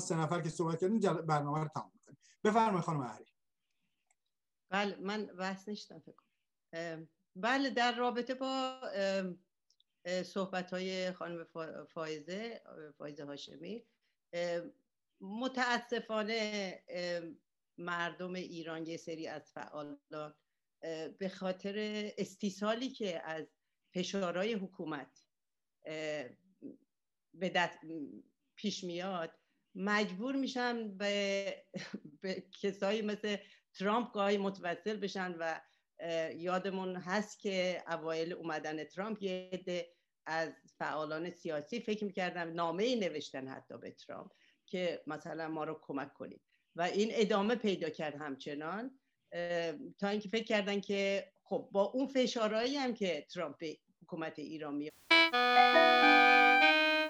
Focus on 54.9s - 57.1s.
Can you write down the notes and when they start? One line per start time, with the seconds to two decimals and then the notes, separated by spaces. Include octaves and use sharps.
55.11 E4
55.33 B3
55.56 F#5 G5
55.73 D#4 F4 E5
56.02 D4 G5
56.61 D#4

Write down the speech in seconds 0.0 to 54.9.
سه نفر که صحبت کردین برنامه رو تمام می‌کنید بفرمایید خانم علی بله من بحث نشتم فکر بله در رابطه با صحبت های خانم فایزه فایزه هاشمی متاسفانه مردم ایران یه سری از فعالان به خاطر استیصالی که از فشارهای حکومت به دست پیش میاد مجبور میشن به, به کسایی مثل ترامپ گاهی متوسل بشن و یادمون هست که اوایل اومدن ترامپ یه عده از فعالان سیاسی فکر می‌کردم نامه ای نوشتن حتی به ترامپ که مثلا ما رو کمک کنید. و این ادامه پیدا کرد همچنان تا اینکه فکر کردن که خب با اون فشارهایی هم که ترامپ به حکومت ایران می